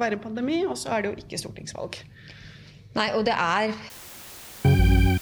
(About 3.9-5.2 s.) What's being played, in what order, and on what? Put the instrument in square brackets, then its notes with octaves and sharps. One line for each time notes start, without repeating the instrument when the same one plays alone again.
[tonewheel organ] F#2 G5 [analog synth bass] C#3
[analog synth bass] A1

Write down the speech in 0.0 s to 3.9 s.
være en pandemi, og så er det jo ikke stortingsvalg. Nei, og det er,